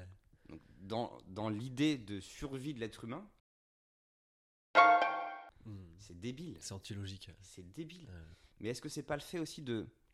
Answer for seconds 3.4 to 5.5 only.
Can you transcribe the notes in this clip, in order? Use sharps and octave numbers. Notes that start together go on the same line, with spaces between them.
D#3 A4 F5 C#6
G5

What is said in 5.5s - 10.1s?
Hmm. c'est débile. C'est antilogique. C'est débile. Ouais. Mais est-ce que c'est pas le fait aussi de,